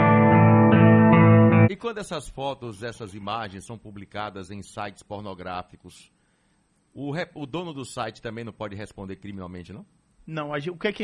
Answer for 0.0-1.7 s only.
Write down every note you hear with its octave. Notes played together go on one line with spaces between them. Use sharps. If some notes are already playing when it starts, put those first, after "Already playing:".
Already playing: A2 D3 E3 D4
A2 E3
A2 E3 A3
A2 E3
A2 E3